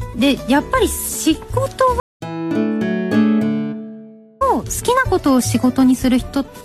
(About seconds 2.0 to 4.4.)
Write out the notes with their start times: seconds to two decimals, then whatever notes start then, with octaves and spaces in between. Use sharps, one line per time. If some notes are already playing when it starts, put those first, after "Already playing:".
2.22 E3
2.51 A3 D4
2.81 F#3
3.11 A3 D4 G#4 C#5
3.41 D3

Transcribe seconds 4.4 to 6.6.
を好きなことを仕事にする人っ